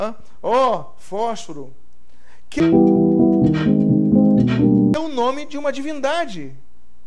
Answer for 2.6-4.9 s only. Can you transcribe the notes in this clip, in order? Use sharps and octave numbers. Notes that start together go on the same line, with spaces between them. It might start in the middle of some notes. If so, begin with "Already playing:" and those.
Already playing: E3
G3 B3 E4 G4
E3
G3 B3 E4 G4
D#3
G#3 C4
D#3
G#3 C4
B2
G3 A#3 D4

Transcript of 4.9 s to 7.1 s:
é o nome de uma divindade.